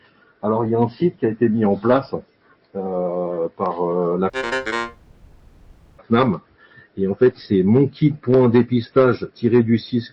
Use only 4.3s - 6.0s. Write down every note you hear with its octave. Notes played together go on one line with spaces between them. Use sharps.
C3
A#2
C3
A2
A#2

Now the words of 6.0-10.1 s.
CNAM, et en fait c'est monkit.dépistage-du6